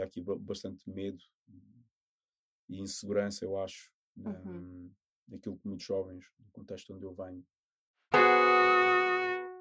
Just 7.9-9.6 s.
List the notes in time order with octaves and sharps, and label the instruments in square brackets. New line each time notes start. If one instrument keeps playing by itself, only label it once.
[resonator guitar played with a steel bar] B3 G#4 C5 [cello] F#4 [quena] D#6